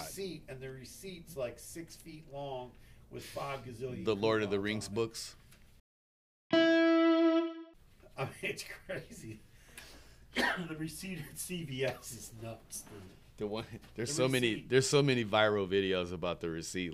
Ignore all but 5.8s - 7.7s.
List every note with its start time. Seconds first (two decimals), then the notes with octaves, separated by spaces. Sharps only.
6.53 E4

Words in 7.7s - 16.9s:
I mean, it's crazy. the receipt at CVS is nuts. dude. The one there's The so many there's so many viral videos about the receipt.